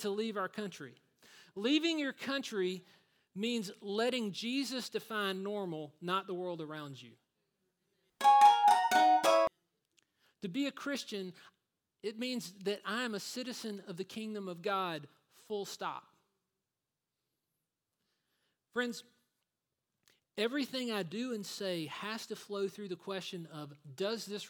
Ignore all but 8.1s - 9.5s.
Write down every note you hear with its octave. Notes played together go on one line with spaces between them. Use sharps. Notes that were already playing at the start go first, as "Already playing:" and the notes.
C#5 G#5
A#4 G#5
F#5 A#5
D#4 F#5
E4 C#5 E5 D#6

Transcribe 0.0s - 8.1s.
to leave our country. Leaving your country means letting Jesus define normal, not the world around you.